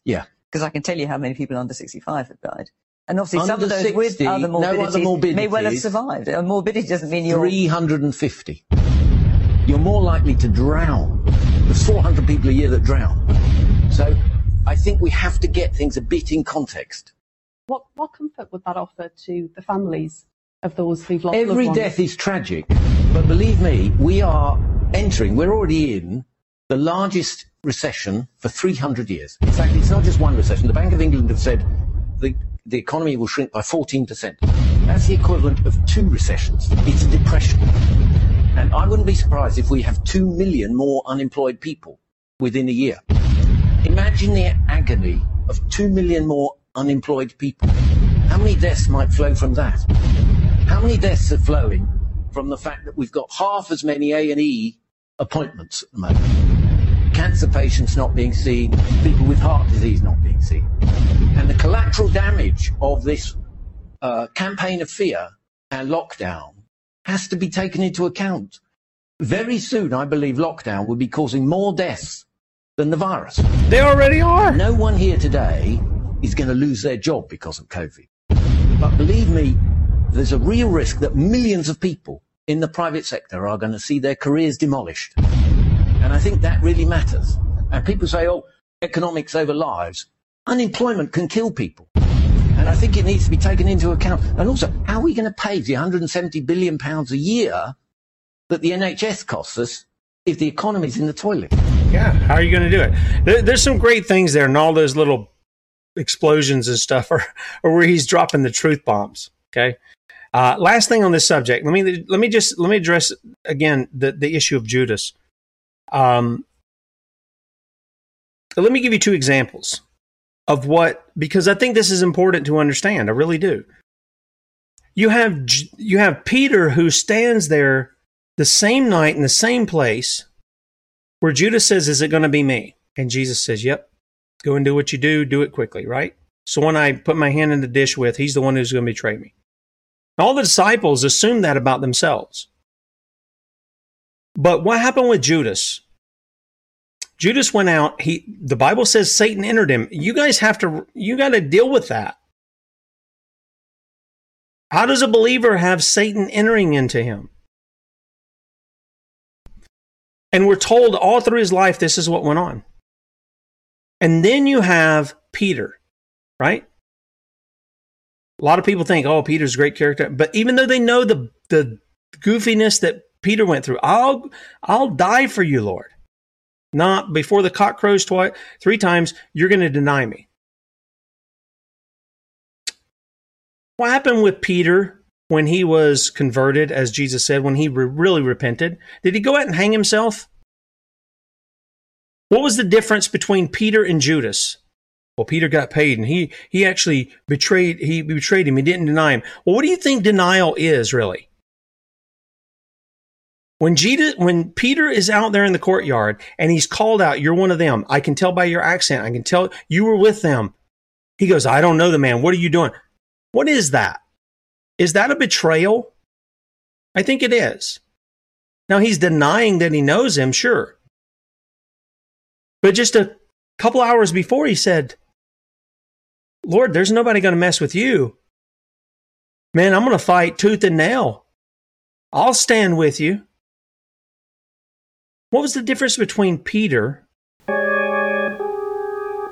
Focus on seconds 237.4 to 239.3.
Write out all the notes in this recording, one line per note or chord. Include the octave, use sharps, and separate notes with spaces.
G#3 G4 C#5 D5 G#5
G4 G#4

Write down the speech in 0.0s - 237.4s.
Yeah. Because I can tell you how many people under 65 have died. And obviously, under some of those 60, with other morbidities, no other morbidities may well have survived. A morbidity doesn't mean you're 350 you're more likely to drown. There's 400 people a year that drown. So I think we have to get things a bit in context. What, what comfort would that offer to the families of those who've lost Every death is tragic, but believe me, we are entering, we're already in the largest recession for 300 years. In fact, it's not just one recession. The Bank of England have said the, the economy will shrink by 14%. That's the equivalent of two recessions. It's a depression. And I wouldn't be surprised if we have 2 million more unemployed people within a year. Imagine the agony of 2 million more unemployed people. How many deaths might flow from that? How many deaths are flowing from the fact that we've got half as many A&E appointments at the moment? cancer patients not being seen, people with heart disease not being seen. And the collateral damage of this uh, campaign of fear and lockdown has to be taken into account. Very soon, I believe lockdown will be causing more deaths than the virus. They already are. No one here today is going to lose their job because of COVID. But believe me, there's a real risk that millions of people in the private sector are going to see their careers demolished. And I think that really matters. And people say, oh, economics over lives. Unemployment can kill people. And I think it needs to be taken into account. And also, how are we going to pay the 170 billion pounds a year that the NHS costs us if the economy's in the toilet? Yeah, how are you going to do it? There, there's some great things there, and all those little explosions and stuff are, are where he's dropping the truth bombs. Okay. Uh, last thing on this subject, let me let me just let me address again the the issue of Judas. Um, let me give you two examples of what because I think this is important to understand. I really do. You have you have Peter who stands there the same night in the same place where Judas says, "Is it going to be me?" And Jesus says, "Yep. Go and do what you do. Do it quickly." Right. So when I put my hand in the dish with, he's the one who's going to betray me. All the disciples assumed that about themselves. But what happened with Judas? Judas went out, he the Bible says Satan entered him. You guys have to you got to deal with that. How does a believer have Satan entering into him? And we're told all through his life this is what went on. And then you have Peter, right? A lot of people think, oh, Peter's a great character. But even though they know the, the goofiness that Peter went through, I'll, I'll die for you, Lord. Not before the cock crows twice, three times, you're going to deny me. What happened with Peter when he was converted, as Jesus said, when he re- really repented? Did he go out and hang himself? What was the difference between Peter and Judas? Well, Peter got paid and he, he actually betrayed, he betrayed him. He didn't deny him. Well, what do you think denial is really? When, Jesus, when Peter is out there in the courtyard and he's called out, you're one of them. I can tell by your accent. I can tell you were with them. He goes, I don't know the man. What are you doing? What is that? Is that a betrayal? I think it is. Now he's denying that he knows him, sure. But just a couple hours before, he said, Lord, there's nobody going to mess with you. Man, I'm going to fight tooth and nail. I'll stand with you. What was the difference between Peter